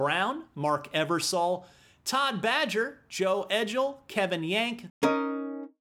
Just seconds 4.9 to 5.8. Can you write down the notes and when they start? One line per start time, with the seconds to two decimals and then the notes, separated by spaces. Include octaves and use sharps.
5.03 C#4 D#4 A#4 D#5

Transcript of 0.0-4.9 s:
Brown, Mark Eversole, Todd Badger, Joe Edgel, Kevin Yank,